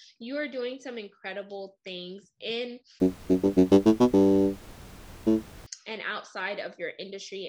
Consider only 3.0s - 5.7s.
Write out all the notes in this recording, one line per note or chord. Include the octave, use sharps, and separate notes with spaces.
F#2
F#2
G2
F#2
G2
A2
B2
G2
A2